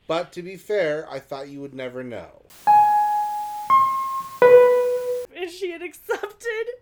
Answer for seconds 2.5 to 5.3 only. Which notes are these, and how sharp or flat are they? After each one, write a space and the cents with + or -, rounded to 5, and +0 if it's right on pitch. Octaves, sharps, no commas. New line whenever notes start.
G#5 +10
C6 +40
B4 +0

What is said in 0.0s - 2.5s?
But to be fair, I thought you would never know.